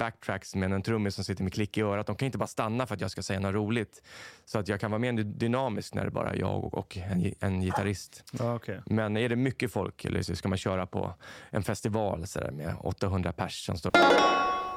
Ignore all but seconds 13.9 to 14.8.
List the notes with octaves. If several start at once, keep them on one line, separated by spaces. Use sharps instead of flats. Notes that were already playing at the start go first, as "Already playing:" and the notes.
F4
C#4
B4
F#4